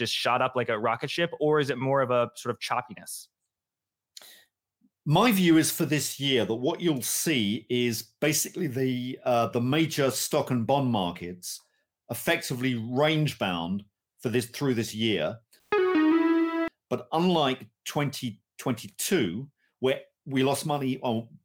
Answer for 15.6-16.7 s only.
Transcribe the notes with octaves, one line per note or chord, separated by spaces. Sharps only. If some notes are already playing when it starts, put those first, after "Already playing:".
G#4
F#4
D#4
E4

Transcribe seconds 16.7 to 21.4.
But unlike 2022, where we lost money on,